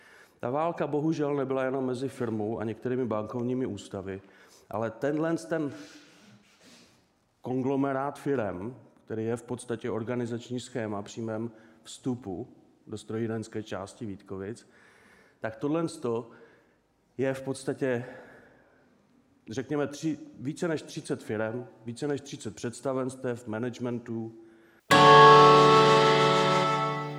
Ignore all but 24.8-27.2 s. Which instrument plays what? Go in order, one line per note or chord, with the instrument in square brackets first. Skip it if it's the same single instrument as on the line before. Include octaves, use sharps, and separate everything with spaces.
[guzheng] D3 A#3 [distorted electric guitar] F#3 G4 [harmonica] A4 E5 [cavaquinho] C#5